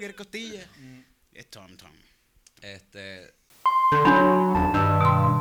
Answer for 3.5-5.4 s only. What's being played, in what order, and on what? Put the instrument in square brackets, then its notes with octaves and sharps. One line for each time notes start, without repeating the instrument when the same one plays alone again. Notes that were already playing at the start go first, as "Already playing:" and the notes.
[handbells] C6
[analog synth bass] D3 [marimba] G6
[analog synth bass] F#3 [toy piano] D4 B5
[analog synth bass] D#1 [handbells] A5
[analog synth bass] G2 [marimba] D#3 E6
[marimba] B2 C6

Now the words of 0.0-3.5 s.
¿Quieres costilla? Es Tom, Tom. Este,